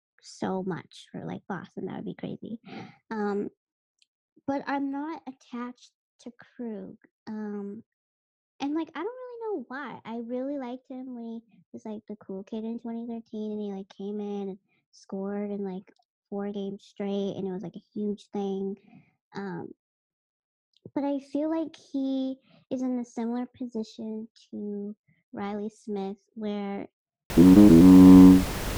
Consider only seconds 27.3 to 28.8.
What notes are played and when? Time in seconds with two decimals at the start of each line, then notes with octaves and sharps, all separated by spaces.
27.37 E2
27.42 F#2
27.56 G#2
27.69 E2
27.81 F#2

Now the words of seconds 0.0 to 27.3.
so much for like Boston. That would be crazy. Um, but I'm not attached to Krug. Um, and like I don't really know why. I really liked him when he was like the cool kid in 2013, and he like came in and scored in like four games straight, and it was like a huge thing. Um, but I feel like he is in a similar position to Riley Smith, where